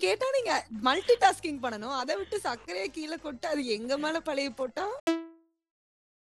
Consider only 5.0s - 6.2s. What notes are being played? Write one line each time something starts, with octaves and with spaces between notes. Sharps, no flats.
E4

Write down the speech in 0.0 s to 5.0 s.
கேட்டா நீங்க மல்டி டாஸ்கிங் பண்ணணும். அதை விட்டு சர்க்கரையை கீழே கொட்டு அது எங்க மேல பழைய போட்டா?